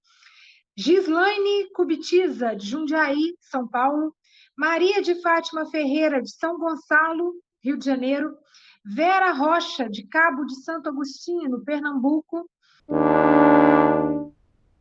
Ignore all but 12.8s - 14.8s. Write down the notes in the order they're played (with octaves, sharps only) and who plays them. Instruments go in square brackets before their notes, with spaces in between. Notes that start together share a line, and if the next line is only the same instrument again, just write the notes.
[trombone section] D#2 D4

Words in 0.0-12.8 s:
Gislaine Cubitiza, de Jundiaí, São Paulo, Maria de Fátima Ferreira, de São Gonçalo, Rio de Janeiro, Vera Rocha, de Cabo de Santo Agostinho, Pernambuco,